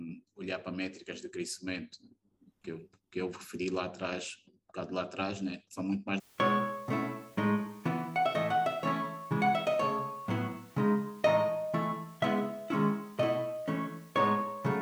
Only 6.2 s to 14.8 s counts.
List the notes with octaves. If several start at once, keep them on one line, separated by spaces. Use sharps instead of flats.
B2 G#3 B3 E4 C#5
B2 A3 C#4 E4
A2 G#3 D#4
E3 B3 E4
F#5
E5
A2 E3 A3 D#5
F#5
E5
E3 A3 C#4 E4 C#5
C#3 E3 G#3
F#5
E5
D#5
C#3 F#3 A3 C#5
A2 F#3 B3 E4
C#3 G#3 D#4
A2 E3 G#3 D#4 D#5
E3 A3 E4
C#3 G#3 B3 E4 E5
D#3 G#3 C#4 E4
B2 A3 E4 D#5
E3 A3 C#4
A2 G#3 B3 D#4 C#5
C#3 F#3 A3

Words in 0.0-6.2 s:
olhar para métricas de crescimento que eu, que eu referi lá atrás, um bocado lá atrás, né, são muito mais